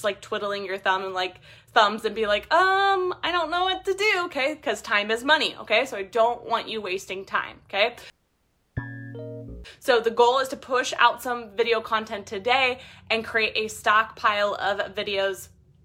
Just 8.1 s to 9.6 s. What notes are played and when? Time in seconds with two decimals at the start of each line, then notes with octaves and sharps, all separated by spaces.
8.77 A#2 C#4 G#6 A6
9.15 A#4 D#5
9.48 A#1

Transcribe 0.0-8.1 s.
like twiddling your thumb and like thumbs and be like, um, I don't know what to do, okay? Because time is money, okay? So I don't want you wasting time, okay?